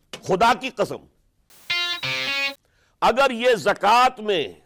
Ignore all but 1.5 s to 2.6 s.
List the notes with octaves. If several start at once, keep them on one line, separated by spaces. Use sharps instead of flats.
F4
C3
C#4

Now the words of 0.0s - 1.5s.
خدا کی قسم،